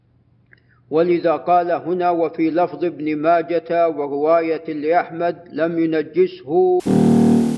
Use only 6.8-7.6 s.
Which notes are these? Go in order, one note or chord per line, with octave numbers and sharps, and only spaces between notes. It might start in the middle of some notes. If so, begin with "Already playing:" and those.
D#1